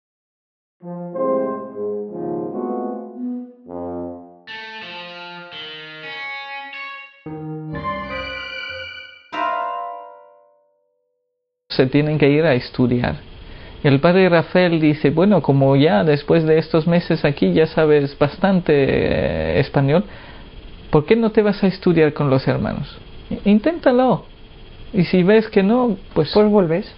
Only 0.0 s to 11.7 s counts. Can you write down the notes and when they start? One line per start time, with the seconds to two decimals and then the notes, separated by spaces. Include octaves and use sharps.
0.83 F3
1.13 A2 C3 G#3 G4 C5
1.74 G#2
2.11 D#2 G#2 C#3 F3
2.52 G#3 A3 B3 C4 F4 F#4
3.15 B3
3.67 F2
4.48 A3
4.82 F3
5.53 D#3
6.03 C#4
6.74 C#5
7.26 D#3
7.73 C2 C#4 D5 C6 A6
8.10 C5 D#6 F#6 B6 D7
9.32 B4 C5 D5 E5 F5 A#5